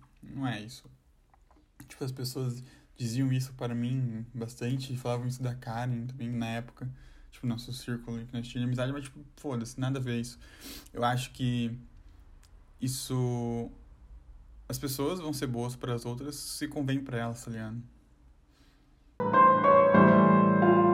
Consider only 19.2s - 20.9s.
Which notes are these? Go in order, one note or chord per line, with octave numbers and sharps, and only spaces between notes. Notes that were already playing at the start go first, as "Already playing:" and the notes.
Already playing: A2 E3 G3 B4 A#5 B5
C5 C6
C#5 C#6
A2 E3 G3 C5 C6
F4 F5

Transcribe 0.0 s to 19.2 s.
não é isso. Tipo, as pessoas diziam isso para mim bastante, falavam isso da Karen também na época tipo, nosso círculo que nós tínhamos amizade, mas, tipo, foda-se, nada a ver isso. Eu acho que isso. As pessoas vão ser boas para as outras se convém para elas, tá ligado?